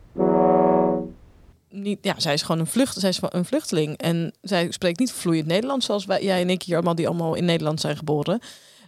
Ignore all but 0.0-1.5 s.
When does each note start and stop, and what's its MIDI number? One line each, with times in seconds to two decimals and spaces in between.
0.16 1.09 40
0.16 1.09 54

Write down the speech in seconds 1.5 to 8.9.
niet, ja, zij is gewoon een vlucht, zij is een vluchteling en zij spreekt niet vloeiend Nederlands zoals wij, jij en ik hier allemaal die allemaal in Nederland zijn geboren.